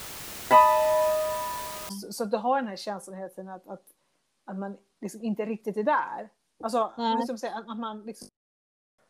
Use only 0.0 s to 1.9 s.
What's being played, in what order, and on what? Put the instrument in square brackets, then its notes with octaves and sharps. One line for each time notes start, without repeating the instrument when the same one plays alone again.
[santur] D#5 A5 B5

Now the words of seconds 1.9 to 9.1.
så, så att du har den här känslan hela tiden att, att, att man liksom inte riktigt är där. Alltså, Nej. liksom att, att man liksom...